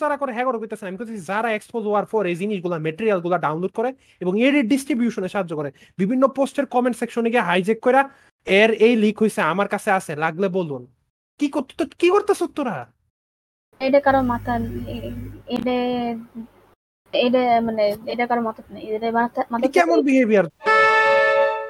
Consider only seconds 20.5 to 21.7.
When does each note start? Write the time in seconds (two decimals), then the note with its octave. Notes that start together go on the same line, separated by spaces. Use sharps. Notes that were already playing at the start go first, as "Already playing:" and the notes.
20.66 A4 C#5 D#5 A5